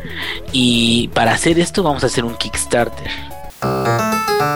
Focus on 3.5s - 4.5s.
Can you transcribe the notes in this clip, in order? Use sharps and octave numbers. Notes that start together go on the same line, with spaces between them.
C2
A#2
A3
A4
G#4
D3